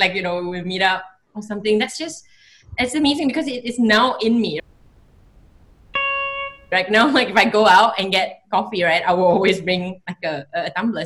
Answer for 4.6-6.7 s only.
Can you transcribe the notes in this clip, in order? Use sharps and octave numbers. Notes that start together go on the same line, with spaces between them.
C#5